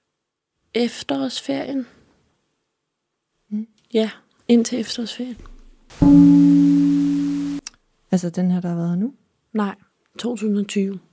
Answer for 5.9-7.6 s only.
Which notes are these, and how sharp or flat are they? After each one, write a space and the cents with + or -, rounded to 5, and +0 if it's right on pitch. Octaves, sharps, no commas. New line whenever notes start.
F3 -25 C#4 +45